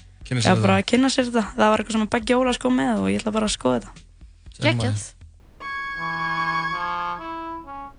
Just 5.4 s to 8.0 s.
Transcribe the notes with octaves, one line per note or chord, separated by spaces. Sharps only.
C#6 G#6
E3
F3
E4
C#4